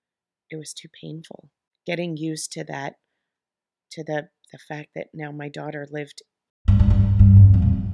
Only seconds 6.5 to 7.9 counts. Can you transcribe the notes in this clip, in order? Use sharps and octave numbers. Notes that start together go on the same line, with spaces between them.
G2
G2
G2
G2
F2
F2
A#2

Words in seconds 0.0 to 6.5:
it was too painful. Getting used to that to the the fact that now my daughter lived